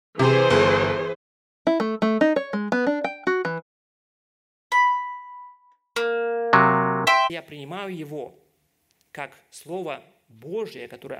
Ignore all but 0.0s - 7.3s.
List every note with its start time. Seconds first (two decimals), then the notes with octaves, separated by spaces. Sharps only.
0.19 C3 E3 G#4 C5
0.50 G1
1.67 E4
1.80 A3
2.02 A3
2.21 D#4
2.36 C#5
2.53 G#3
2.72 B3
2.87 D4
3.04 G5
3.27 F#4
3.45 E3
4.72 B5
5.96 A#3
6.53 C3 F#3
7.07 E5 G5 C6